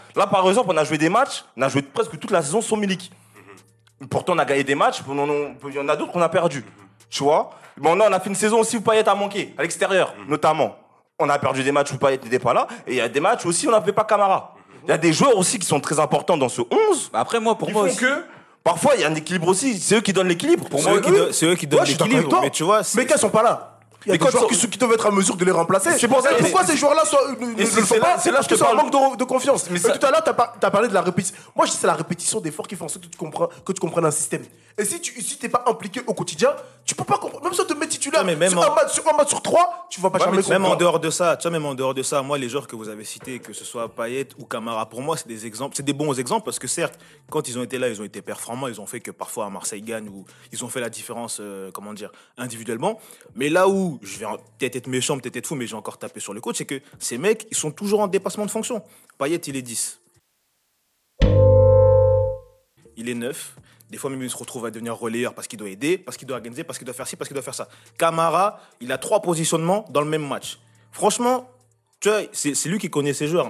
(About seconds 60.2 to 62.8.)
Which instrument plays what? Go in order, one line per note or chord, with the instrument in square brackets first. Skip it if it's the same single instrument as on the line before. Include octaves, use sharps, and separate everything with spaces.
[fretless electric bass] G1 [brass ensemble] A4 B4 C5